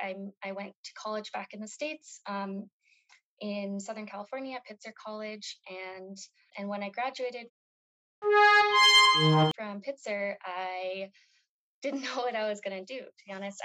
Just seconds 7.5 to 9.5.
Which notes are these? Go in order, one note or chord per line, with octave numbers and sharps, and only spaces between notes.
G#4
C6
D#3